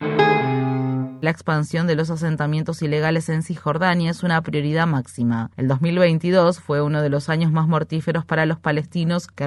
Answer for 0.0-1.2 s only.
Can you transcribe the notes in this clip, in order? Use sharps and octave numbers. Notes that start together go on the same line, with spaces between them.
D3 D#3 A3
G#4
C3